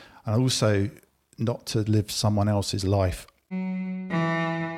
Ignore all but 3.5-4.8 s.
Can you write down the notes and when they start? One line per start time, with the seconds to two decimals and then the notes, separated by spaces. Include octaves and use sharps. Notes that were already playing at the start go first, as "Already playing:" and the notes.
Already playing: F#3
4.11 E3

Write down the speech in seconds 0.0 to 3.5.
and also not to live someone else's life